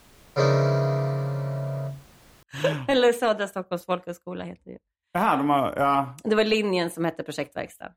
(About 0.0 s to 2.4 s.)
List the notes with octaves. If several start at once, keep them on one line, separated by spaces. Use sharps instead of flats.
C#3 E3 F3 A#3 D4 D#4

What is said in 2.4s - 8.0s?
Eller Södra Stockholms folkhögskola heter det. Jaha, de har, ja, Det var linjen som hette projektverkstan.